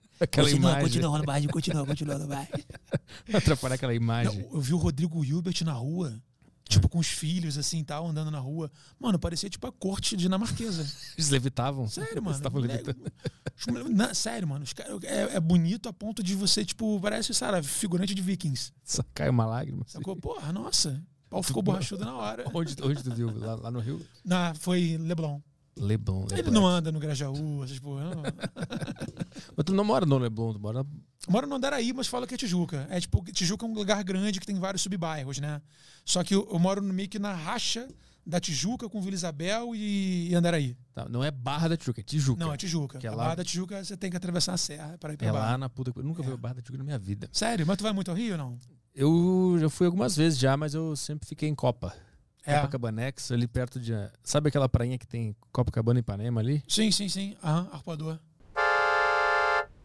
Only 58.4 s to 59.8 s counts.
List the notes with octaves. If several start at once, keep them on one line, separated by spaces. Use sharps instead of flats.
G#4 A4 C5 D5 F5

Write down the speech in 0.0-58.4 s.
aquela imagem. continua, vai, continua, continua, vai. Atrapalhar aquela imagem. Eu, eu vi o Rodrigo Hilbert na rua, tipo, com os filhos, assim, tal, andando na rua. Mano, parecia tipo a corte dinamarquesa. Eles levitavam. Sério, mano. Eles estavam levitando. Sério, mano. os caras- é, é bonito a ponto de você, tipo, parece, sabe, figurante de Vikings. Só cai uma lágrima. Sacou? Porra, nossa. O pau ficou borrachudo na hora. Onde, onde tu viu? Lá, lá no Rio? Na, foi Leblon. Leblon. Ele Leblon. não anda no Grajaú, essas porra. não. Mas tu não mora no Leblon, tu mora. Moro no Andaraí, mas fala que é Tijuca. É tipo, Tijuca é um lugar grande que tem vários subbairros, né? Só que eu, eu moro meio que na racha da Tijuca com Vila Isabel e, e Andaraí. Tá, não é Barra da Tijuca, é Tijuca. Não, é Tijuca. Que é a lá- Barra da Tijuca você tem que atravessar a serra para ir pra É Barra. lá na puta. Eu nunca vi a Barra da Tijuca na minha vida. Sério? Mas tu vai muito ao Rio ou não? Eu já fui algumas vezes já, mas eu sempre fiquei em Copa. É. Copacabanex, ali perto de. Sabe aquela prainha que tem Copacabana e Ipanema ali? Sim, sim, sim. Aham, arpoador.